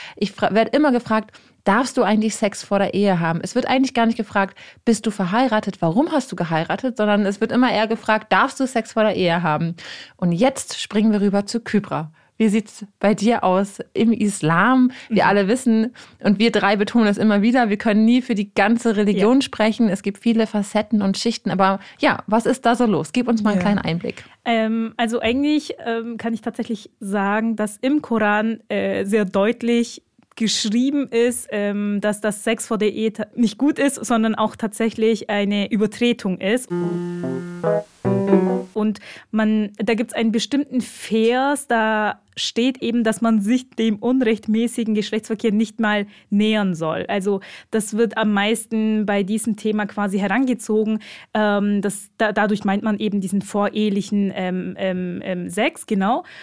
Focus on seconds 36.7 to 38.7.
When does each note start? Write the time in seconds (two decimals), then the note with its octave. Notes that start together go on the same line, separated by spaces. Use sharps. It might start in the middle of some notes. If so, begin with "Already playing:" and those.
Already playing: F3
36.81 E3 G#3
37.23 C3
37.63 E3 G#3
38.05 B2 G3
38.27 G3
38.32 F#3
38.47 G3 B3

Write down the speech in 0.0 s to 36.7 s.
ich werde immer gefragt, darfst du eigentlich Sex vor der Ehe haben? Es wird eigentlich gar nicht gefragt, bist du verheiratet? Warum hast du geheiratet? Sondern es wird immer eher gefragt, darfst du Sex vor der Ehe haben? Und jetzt springen wir rüber zu Kybra. Wie sieht es bei dir aus im Islam? Wir mhm. alle wissen und wir drei betonen das immer wieder, wir können nie für die ganze Religion ja. sprechen. Es gibt viele Facetten und Schichten. Aber ja, was ist da so los? Gib uns mal einen ja. kleinen Einblick. Ähm, also eigentlich ähm, kann ich tatsächlich sagen, dass im Koran äh, sehr deutlich geschrieben ist, ähm, dass das Sex vor der Ehe nicht gut ist, sondern auch tatsächlich eine Übertretung ist.